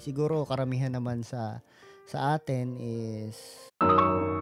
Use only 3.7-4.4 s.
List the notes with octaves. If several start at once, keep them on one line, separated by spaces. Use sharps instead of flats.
F#2 D#3 F#3 E6
D#6
C#6 E6
D#3 F#3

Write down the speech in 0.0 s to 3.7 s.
Siguro karamihan naman sa sa atin is